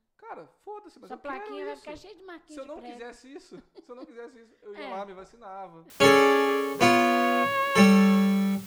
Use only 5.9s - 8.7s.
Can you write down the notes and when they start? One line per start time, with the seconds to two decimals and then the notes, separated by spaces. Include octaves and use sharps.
6.00 C#4 G#4 A4 D5
6.81 B3 F4 C#5
7.76 G3 A4